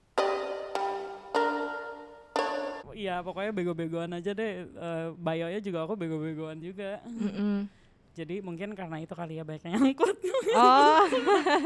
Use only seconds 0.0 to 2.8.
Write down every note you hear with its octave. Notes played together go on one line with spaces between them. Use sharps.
G4 D5 D#5
G3
D4 A#4
D4 C#5